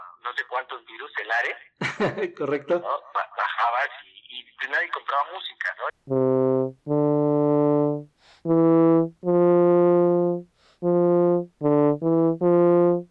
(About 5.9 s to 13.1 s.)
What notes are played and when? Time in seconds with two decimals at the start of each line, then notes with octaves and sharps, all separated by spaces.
6.10 C3
6.89 D3
8.47 E3
9.26 F3
10.83 F3
11.63 D3
12.02 E3
12.41 F3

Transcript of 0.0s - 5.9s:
no sé cuántos virus, el ARE. Correcto. ¿no? Bajabas y, y pues nadie compraba música, ¿no?